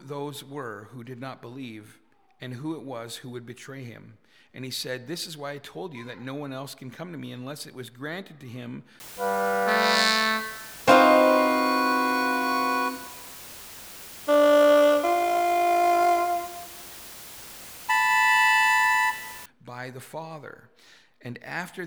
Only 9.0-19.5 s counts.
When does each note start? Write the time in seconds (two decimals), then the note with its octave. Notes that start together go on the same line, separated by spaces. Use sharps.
9.19 G3 B4 F5
9.67 A3
10.88 C4 D#4 F4 F#4 B4 C5 F5 C#6
14.28 D4
15.04 F4
17.89 A5 B5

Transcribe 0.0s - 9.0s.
those were who did not believe and who it was who would betray him. And he said, This is why I told you that no one else can come to me unless it was granted to him